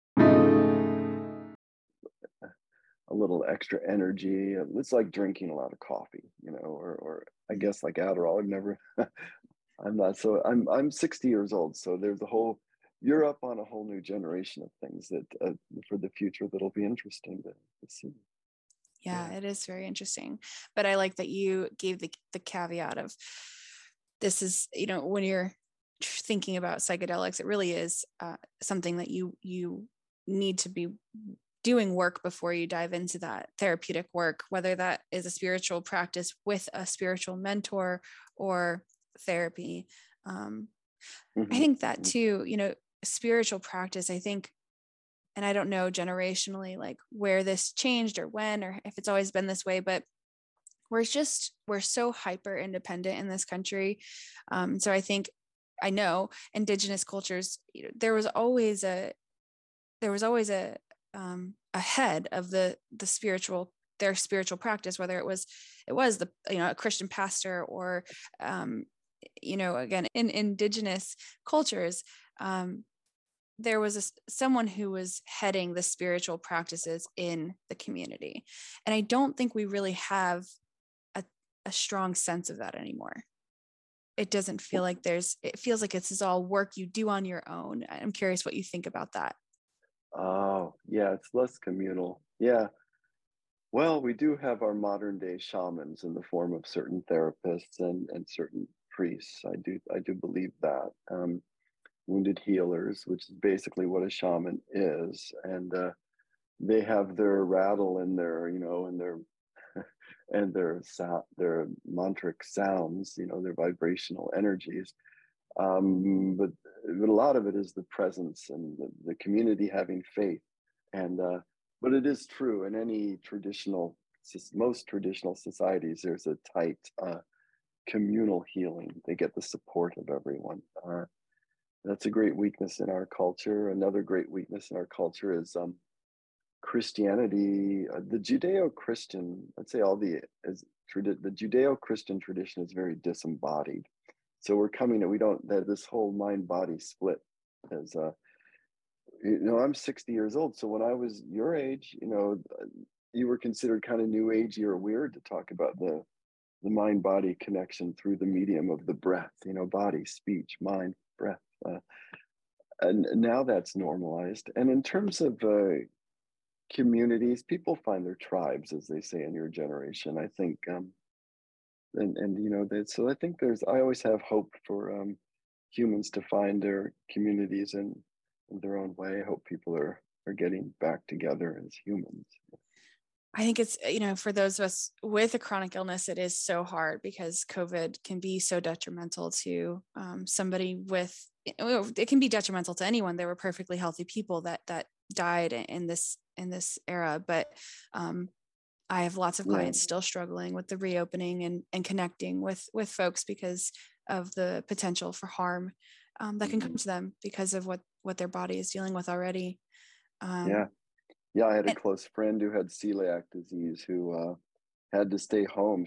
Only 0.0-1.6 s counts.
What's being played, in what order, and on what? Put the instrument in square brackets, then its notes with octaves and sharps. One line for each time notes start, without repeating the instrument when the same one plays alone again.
[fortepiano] G#2 C#3 F3 A3 D#4